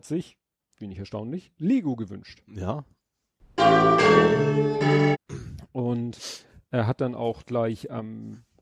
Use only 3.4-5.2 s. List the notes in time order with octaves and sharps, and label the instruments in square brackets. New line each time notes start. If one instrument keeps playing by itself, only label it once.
[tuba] A1 [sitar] E4 F#4 G4
[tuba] E1 [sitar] G#3
[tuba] D3
[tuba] D3 [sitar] F#3